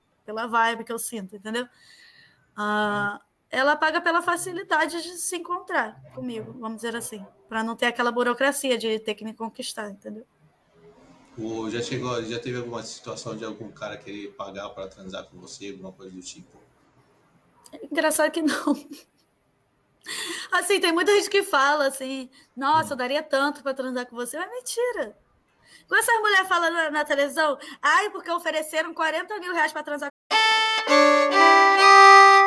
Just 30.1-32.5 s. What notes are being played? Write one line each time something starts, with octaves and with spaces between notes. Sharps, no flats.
A4
D4 C#5
E4 G4
G4 D#6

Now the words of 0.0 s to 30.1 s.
pela vibe que eu sinto, entendeu? Ah, ela paga pela facilidade de se encontrar comigo, vamos dizer assim, para não ter aquela burocracia de ter que me conquistar, entendeu? Já chegou, já teve alguma situação de algum cara querer pagar para transar com você, alguma coisa do tipo? Engraçado que não. Assim, tem muita gente que fala assim, nossa, eu daria tanto para transar com você, mas mentira. Quando essas mulheres falam na, na televisão, ai, porque ofereceram 40 mil reais para transar